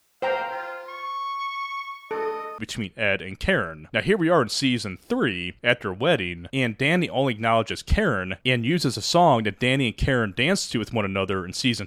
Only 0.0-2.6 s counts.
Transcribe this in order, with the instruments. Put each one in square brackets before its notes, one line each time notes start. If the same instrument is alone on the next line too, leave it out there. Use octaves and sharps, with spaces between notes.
[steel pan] C5 G5 A#5 [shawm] F5
[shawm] F4
C#6
[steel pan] A4 [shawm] D#5